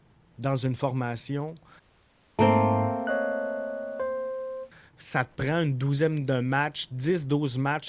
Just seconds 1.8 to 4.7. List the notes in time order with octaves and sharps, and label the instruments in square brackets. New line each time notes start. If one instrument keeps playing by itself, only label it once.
[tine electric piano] G#2 [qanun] A3 A#3 C4
[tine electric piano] C#5 D#5 F#6
C5